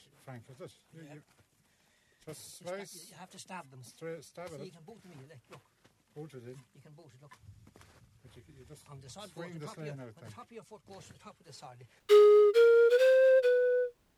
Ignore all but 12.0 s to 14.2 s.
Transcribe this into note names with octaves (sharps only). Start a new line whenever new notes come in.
G#4
A#4
B4
C5
B4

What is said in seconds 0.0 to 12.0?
Frank, is it? You, you just slice, You have to stab them. stra- stab So at you it. can boot me, like, look. Bolt it in. You can bolt it, look. But you, you just On the side, swing the top of your, out the top of your foot goes to the top of the side.